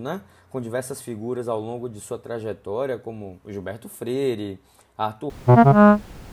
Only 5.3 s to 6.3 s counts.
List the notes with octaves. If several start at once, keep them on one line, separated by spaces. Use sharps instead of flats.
B2
A#3
C#3
G#3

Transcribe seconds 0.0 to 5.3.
né, com diversas figuras ao longo de sua trajetória, como Gilberto Freire, Arthur